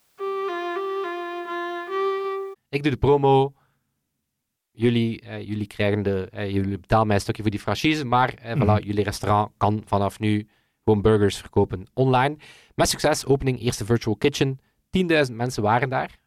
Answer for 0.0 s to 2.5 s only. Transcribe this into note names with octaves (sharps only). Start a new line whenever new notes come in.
G4
F4
G4
F4
F4
G4